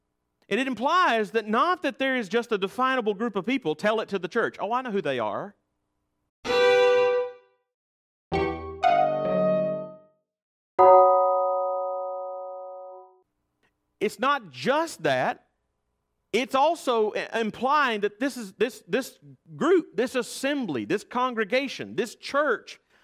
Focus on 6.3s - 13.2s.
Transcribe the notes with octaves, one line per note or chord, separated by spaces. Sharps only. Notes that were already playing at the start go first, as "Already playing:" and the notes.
G4 B4
E2 G4 C#6
G1 A3 D#5 F5 F#5 D#6
F#3
F#4 C#5 F#5 A#5 B5 D#6